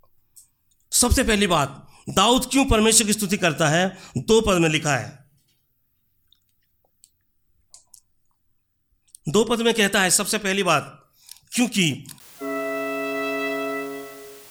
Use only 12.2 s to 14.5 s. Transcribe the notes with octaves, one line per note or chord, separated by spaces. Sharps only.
C#3 E5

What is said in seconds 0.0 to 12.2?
सबसे पहली बात, दाऊद क्यों परमेश्वर की स्तुति करता है? दो पद में लिखा है। दो पद में कहता है, सबसे पहली बात, क्योंकि